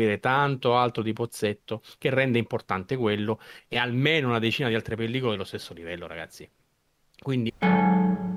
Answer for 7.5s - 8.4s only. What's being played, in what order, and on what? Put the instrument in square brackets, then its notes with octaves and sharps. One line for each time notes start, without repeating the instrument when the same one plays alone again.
[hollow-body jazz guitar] G#2 F#3 A4 G#5